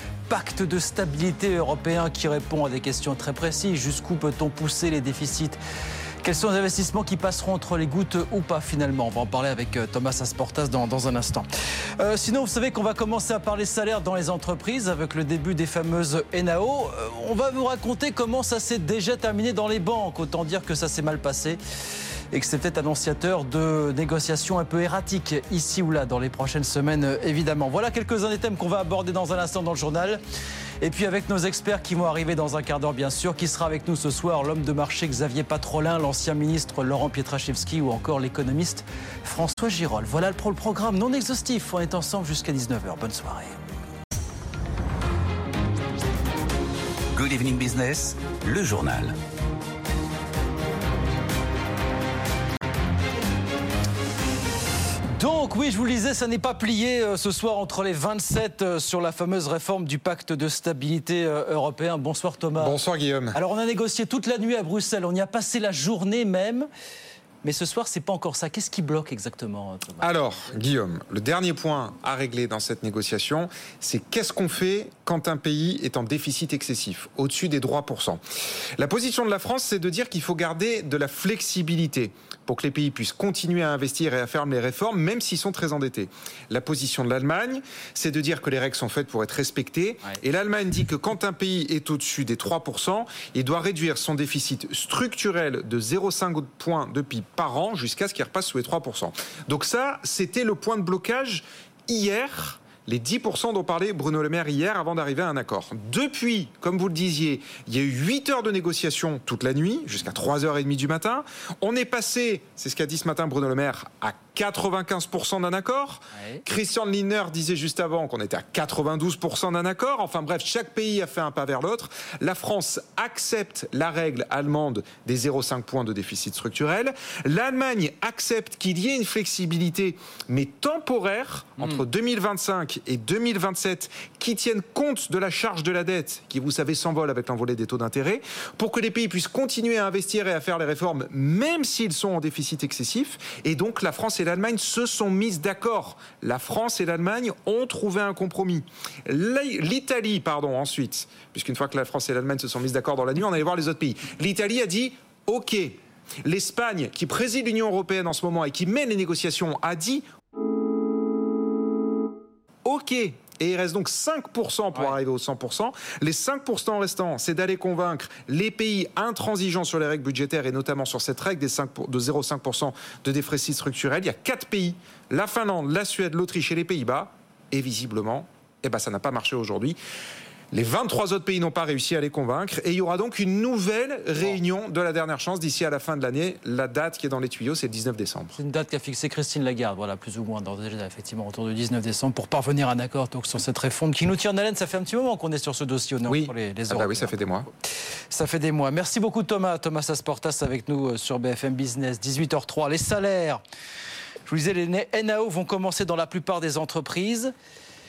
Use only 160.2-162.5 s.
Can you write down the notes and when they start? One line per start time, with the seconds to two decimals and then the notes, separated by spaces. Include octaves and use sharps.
160.35 A3 C4 C#4 E4 G#4 A4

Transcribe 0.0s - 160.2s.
pacte de stabilité européen qui répond à des questions très précises. Jusqu'où peut-on pousser les déficits quels sont les investissements qui passeront entre les gouttes ou pas finalement? On va en parler avec euh, Thomas Asportas dans, dans un instant. Euh, sinon, vous savez qu'on va commencer à parler salaire dans les entreprises avec le début des fameuses NAO. Euh, on va vous raconter comment ça s'est déjà terminé dans les banques. Autant dire que ça s'est mal passé et que peut-être annonciateur de négociations un peu erratiques ici ou là dans les prochaines semaines, évidemment. Voilà quelques-uns des thèmes qu'on va aborder dans un instant dans le journal. Et puis avec nos experts qui vont arriver dans un quart d'heure, bien sûr, qui sera avec nous ce soir, l'homme de marché Xavier Patrolin, ministre Laurent Pietraszewski ou encore l'économiste François Girol. Voilà le programme non exhaustif. On est ensemble jusqu'à 19h. Bonne soirée. Good Evening Business, le journal. Donc oui, je vous le disais, ça n'est pas plié euh, ce soir entre les 27 euh, sur la fameuse réforme du pacte de stabilité euh, européen. Bonsoir Thomas. Bonsoir Guillaume. Alors on a négocié toute la nuit à Bruxelles, on y a passé la journée même. Mais ce soir, c'est pas encore ça. Qu'est-ce qui bloque exactement, Thomas? Alors, Guillaume, le dernier point à régler dans cette négociation, c'est qu'est-ce qu'on fait quand un pays est en déficit excessif, au-dessus des 3%. La position de la France, c'est de dire qu'il faut garder de la flexibilité pour que les pays puissent continuer à investir et à faire les réformes, même s'ils sont très endettés. La position de l'Allemagne, c'est de dire que les règles sont faites pour être respectées. Ouais. Et l'Allemagne dit que quand un pays est au-dessus des 3%, il doit réduire son déficit structurel de 0,5 points de PIB par an jusqu'à ce qu'il repasse sous les 3%. Donc ça, c'était le point de blocage hier les 10% dont parlait Bruno Le Maire hier avant d'arriver à un accord. Depuis, comme vous le disiez, il y a eu 8 heures de négociation toute la nuit, jusqu'à 3h30 du matin. On est passé, c'est ce qu'a dit ce matin Bruno Le Maire, à 95% d'un accord. Ouais. Christian Lindner disait juste avant qu'on était à 92% d'un accord. Enfin bref, chaque pays a fait un pas vers l'autre. La France accepte la règle allemande des 0,5 points de déficit structurel. L'Allemagne accepte qu'il y ait une flexibilité, mais temporaire, entre 2025 et 2027, qui tienne compte de la charge de la dette, qui, vous savez, s'envole avec l'envolée des taux d'intérêt, pour que les pays puissent continuer à investir et à faire les réformes, même s'ils sont en déficit excessif. Et donc, la France et l'Allemagne se sont mises d'accord. La France et l'Allemagne ont trouvé un compromis. L'Italie, pardon, ensuite, puisqu'une fois que la France et l'Allemagne se sont mises d'accord dans la nuit, on allait voir les autres pays. L'Italie a dit, OK. L'Espagne, qui préside l'Union européenne en ce moment et qui mène les négociations, a dit,